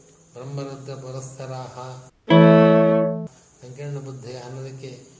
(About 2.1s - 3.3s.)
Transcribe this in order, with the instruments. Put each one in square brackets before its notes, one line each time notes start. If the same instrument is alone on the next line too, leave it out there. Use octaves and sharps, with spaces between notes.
[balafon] E3 [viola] A3 [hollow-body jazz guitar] E4 [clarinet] C#5